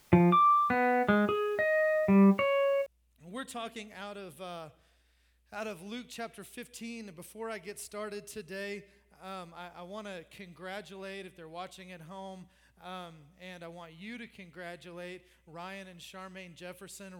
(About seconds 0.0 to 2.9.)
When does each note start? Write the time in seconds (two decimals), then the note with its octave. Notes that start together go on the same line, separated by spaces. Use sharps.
0.13 F3
0.32 D6
0.70 B3
1.08 G#3
1.29 G#4
1.59 D#5
2.08 G3
2.39 C#5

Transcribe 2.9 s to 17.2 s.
We're talking out of, uh, out of Luke chapter 15. And before I get started today, um, I, I want to congratulate, if they're watching at home, um, and I want you to congratulate Ryan and Charmaine Jefferson.